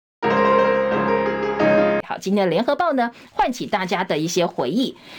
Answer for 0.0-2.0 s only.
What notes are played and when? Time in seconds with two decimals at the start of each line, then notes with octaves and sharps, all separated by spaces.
0.23 C#2 C#3 F3 A#4
0.30 C5
0.36 A#4
0.45 C5
0.52 A#4
0.59 C5
0.65 A#4
0.91 C#2 C#3 F3 C5
1.08 A#4
1.26 G#4
1.42 G#4
1.59 C#2 C#3 F3 D#4
1.77 F4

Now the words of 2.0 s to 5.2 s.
好，今天的联合报呢，唤起大家的一些回忆。